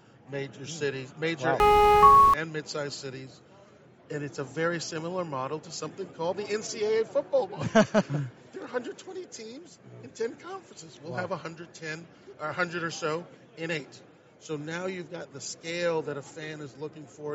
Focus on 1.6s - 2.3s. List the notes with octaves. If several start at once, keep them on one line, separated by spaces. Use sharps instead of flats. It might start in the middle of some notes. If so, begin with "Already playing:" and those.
Already playing: G#4
C#6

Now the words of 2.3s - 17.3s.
and mid-sized cities. And it's a very similar model to something called the NCAA football model. there are 120 teams in 10 conferences. We'll have 110 or 100 or so in eight. So now you've got the scale that a fan is looking for.